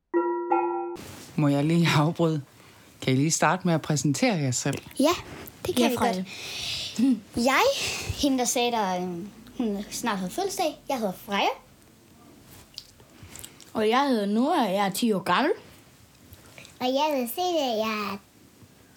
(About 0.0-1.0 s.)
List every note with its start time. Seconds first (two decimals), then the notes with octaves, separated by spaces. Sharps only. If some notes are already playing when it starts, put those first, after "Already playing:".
0.14 F4 B4
0.50 F4 B4 G5 A5